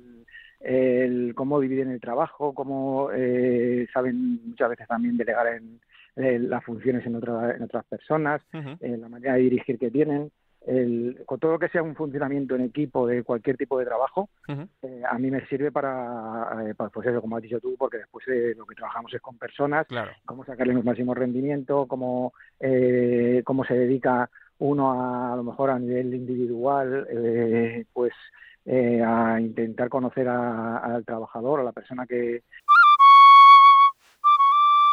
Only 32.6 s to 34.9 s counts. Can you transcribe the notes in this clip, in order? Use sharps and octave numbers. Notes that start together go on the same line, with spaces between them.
D6
F6
D6
C#6
D6
C#6
D6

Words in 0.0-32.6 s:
el, cómo dividen el trabajo, cómo eh, saben muchas veces también delegar en, las funciones en, en otras personas, en la manera de dirigir que tienen el, con todo lo que sea un funcionamiento en equipo de cualquier tipo de trabajo, eh, a mí me sirve para, eh, pues eso, como has dicho tú, porque después de lo que trabajamos es con personas, cómo sacarle los máximos rendimiento, cómo, eh, cómo se dedica uno a, a lo mejor a nivel individual, eh, pues eh, a intentar conocer al trabajador, a la persona que,